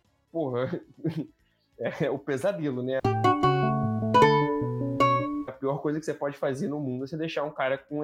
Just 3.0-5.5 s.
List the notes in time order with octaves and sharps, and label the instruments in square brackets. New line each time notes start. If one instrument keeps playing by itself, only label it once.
[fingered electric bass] A2 [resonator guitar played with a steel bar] G4
[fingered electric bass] D4 [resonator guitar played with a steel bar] F#4
[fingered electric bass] C#3 [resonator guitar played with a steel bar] F#4
[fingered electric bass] A3
A2
A3
[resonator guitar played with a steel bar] B4
[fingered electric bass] D3 [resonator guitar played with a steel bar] A4
[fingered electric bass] D4
B2
C#4
[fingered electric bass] B2 [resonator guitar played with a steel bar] C#5
[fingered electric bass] D4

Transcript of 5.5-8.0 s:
A pior coisa que você pode fazer no mundo é você deixar um cara com